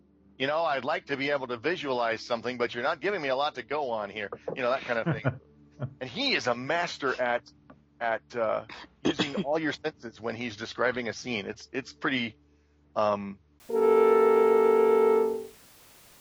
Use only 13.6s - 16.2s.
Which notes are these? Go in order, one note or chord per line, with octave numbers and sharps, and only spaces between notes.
F#2 A#3 G4 A4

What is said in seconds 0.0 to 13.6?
you know, I'd like to be able to visualize something, but you're not giving me a lot to go on here. You know, that kind of thing. and he is a master at at uh, using all your senses when he's describing a scene. It's it's pretty um,